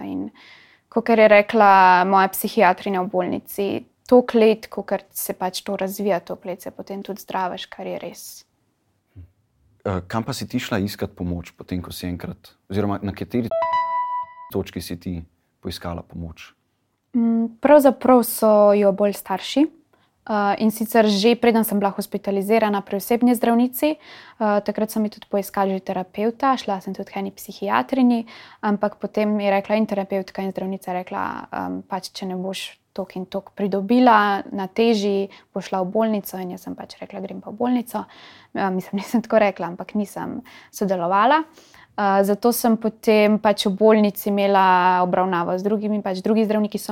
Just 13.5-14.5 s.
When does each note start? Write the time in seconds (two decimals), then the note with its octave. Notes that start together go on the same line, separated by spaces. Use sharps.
13.51 E5
13.62 B5
13.73 B5